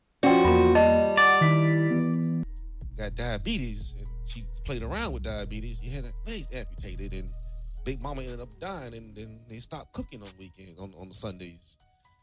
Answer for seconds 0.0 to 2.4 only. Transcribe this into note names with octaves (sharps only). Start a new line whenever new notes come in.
F3 C#4 F#4 D5 G5
E2 A#3 F4 A#5
G3 D#5 A5
D5 F#5
D#3 E4 B6
E3 B3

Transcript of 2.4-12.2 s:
got diabetes and she played around with diabetes. She had her legs amputated and Big Mama ended up dying and then they stopped cooking on weekend on, on Sundays.